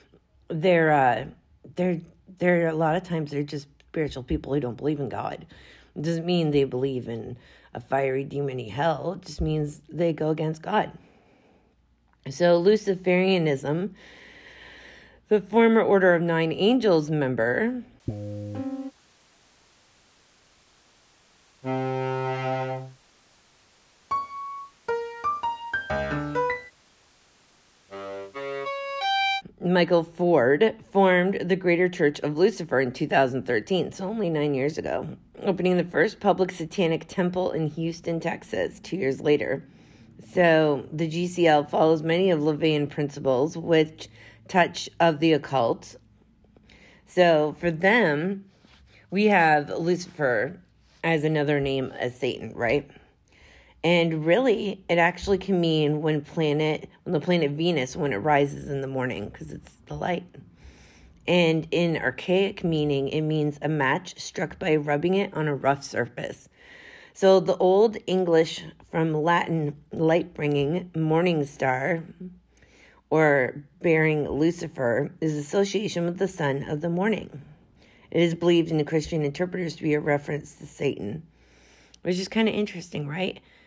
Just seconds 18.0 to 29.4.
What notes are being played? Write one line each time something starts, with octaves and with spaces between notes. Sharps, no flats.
G#2
C4 C#4
C3
C#6
A#4
D6
A#5
G6
C#2
D3
B4
B6
G2
C#3
C#5
G5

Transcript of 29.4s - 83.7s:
Michael Ford formed the Greater Church of Lucifer in 2013, so only nine years ago, opening the first public satanic temple in Houston, Texas, two years later. So the GCL follows many of LaVeyan principles, which touch of the occult. So for them, we have Lucifer as another name as Satan, right? And really, it actually can mean when planet, when the planet Venus, when it rises in the morning, because it's the light. And in archaic meaning, it means a match struck by rubbing it on a rough surface. So the old English from Latin light bringing morning star or bearing Lucifer is association with the sun of the morning. It is believed in the Christian interpreters to be a reference to Satan, which is kind of interesting, right?